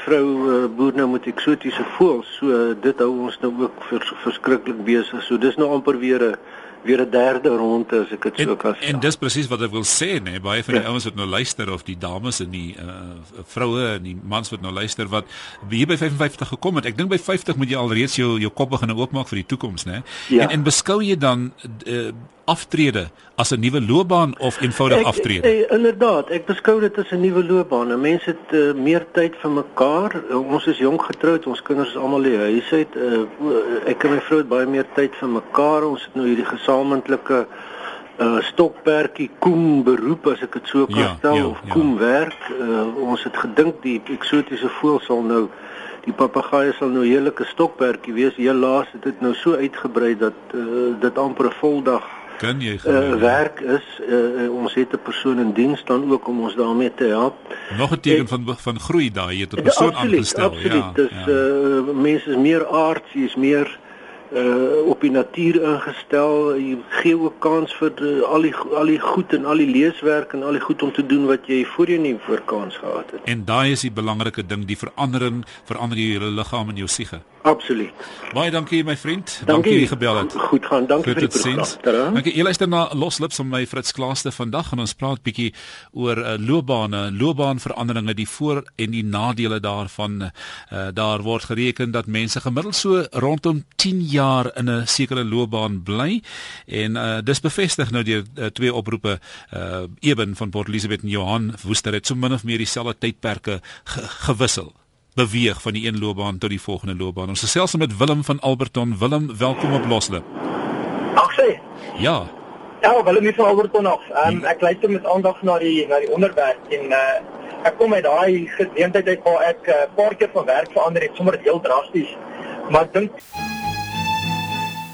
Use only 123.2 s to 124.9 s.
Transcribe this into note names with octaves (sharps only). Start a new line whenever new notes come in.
E2 D#3 A3 G#5
G#1 G#2 E3 G#5
F#2 E3 A3 A5
G#2 E3 B3
G#2 E3 G#3 B3 A5